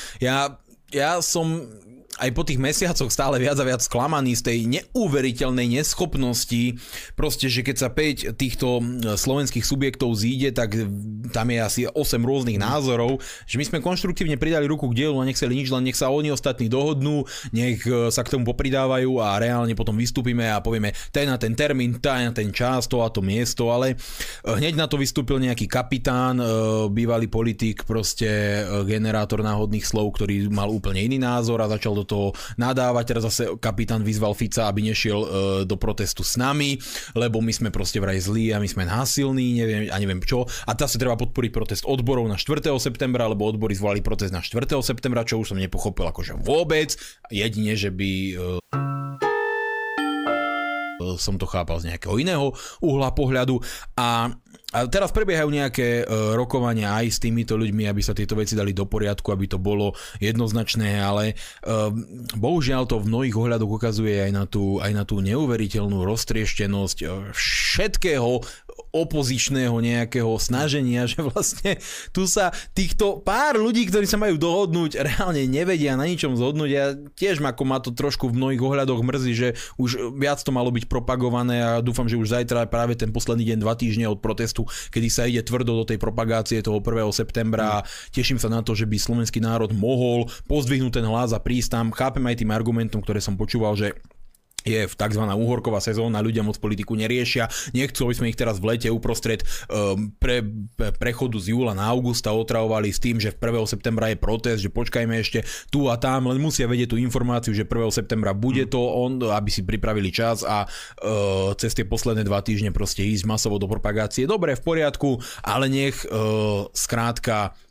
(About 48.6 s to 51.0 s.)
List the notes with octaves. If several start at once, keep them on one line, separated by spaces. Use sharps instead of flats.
C#3 E6
G#4 A#4 G#5 A5
D4 A6 G7
D5 F5 E6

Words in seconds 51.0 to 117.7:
som to chápal z nejakého iného uhla pohľadu. A a teraz prebiehajú nejaké uh, rokovania aj s týmito ľuďmi, aby sa tieto veci dali do poriadku, aby to bolo jednoznačné, ale uh, bohužiaľ to v mnohých ohľadoch ukazuje aj na tú, aj na tú neuveriteľnú roztrieštenosť uh, všetkého opozičného nejakého snaženia, že vlastne tu sa týchto pár ľudí, ktorí sa majú dohodnúť, reálne nevedia na ničom zhodnúť. Ja tiež ako ma to trošku v mnohých ohľadoch mrzí, že už viac to malo byť propagované a dúfam, že už zajtra práve ten posledný deň, dva týždne od protestu, kedy sa ide tvrdo do tej propagácie toho 1. septembra a teším sa na to, že by slovenský národ mohol pozdvihnúť ten hlas a prísť tam. Chápem aj tým argumentom, ktoré som počúval, že je v tzv. úhorková sezóna, ľudia moc politiku neriešia, nechcú, aby sme ich teraz v lete uprostred um, pre, pre, prechodu z júla na augusta otravovali s tým, že v 1. septembra je protest, že počkajme ešte tu a tam, len musia vedieť tú informáciu, že 1. septembra bude to on, aby si pripravili čas a uh, cez tie posledné dva týždne proste ísť masovo do propagácie. Dobre, v poriadku, ale nech uh, skrátka